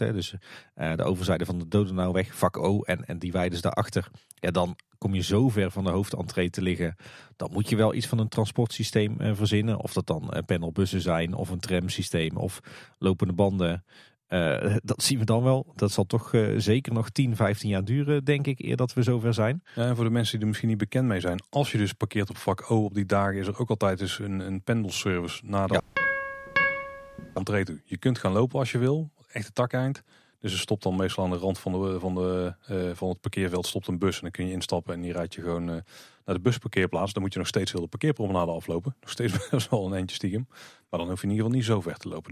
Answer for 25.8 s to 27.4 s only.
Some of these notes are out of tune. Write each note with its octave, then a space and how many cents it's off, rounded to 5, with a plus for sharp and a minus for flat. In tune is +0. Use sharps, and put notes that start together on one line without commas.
C#5 -25
C#5 -10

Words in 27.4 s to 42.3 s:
entree toe. Je kunt gaan lopen als je wil, echt het takeind. Dus er stopt dan meestal aan de rand van, de, van, de, uh, van het parkeerveld stopt een bus. En dan kun je instappen en die rijdt je gewoon naar de busparkeerplaats. Dan moet je nog steeds heel de parkeerpromenade aflopen. Nog steeds best wel een eentje stiekem. Maar dan hoef je in ieder geval niet zo ver te lopen.